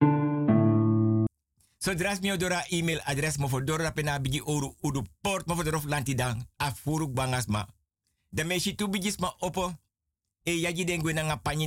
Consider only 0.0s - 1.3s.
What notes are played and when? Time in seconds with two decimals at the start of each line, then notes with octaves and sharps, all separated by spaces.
0.01 D3
0.48 A2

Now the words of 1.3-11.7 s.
So dras mi odora email adres mo for dora pena bigi oru udu port mo for dorof lanti dan afuruk bangas ma. De meshi tu bigis ma opo e yaji den na nga panyi